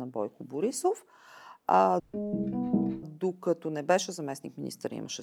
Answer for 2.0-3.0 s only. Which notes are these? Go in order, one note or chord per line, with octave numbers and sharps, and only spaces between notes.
G#3
C2
B3
C2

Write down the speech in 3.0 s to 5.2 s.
докато не беше заместник министър, имаше